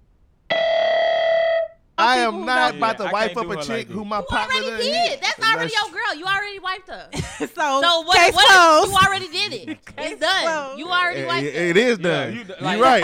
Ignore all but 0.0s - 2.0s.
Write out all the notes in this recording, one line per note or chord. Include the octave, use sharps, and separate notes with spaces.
D#5 E5